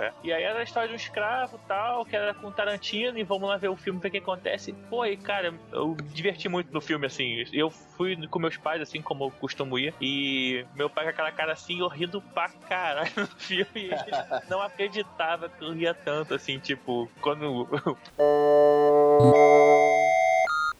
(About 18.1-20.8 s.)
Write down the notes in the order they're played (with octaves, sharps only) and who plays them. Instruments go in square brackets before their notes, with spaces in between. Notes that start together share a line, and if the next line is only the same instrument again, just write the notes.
[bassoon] D3 [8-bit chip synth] D5
[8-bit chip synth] B2 C4
E5 F#5 C7
D#6 F6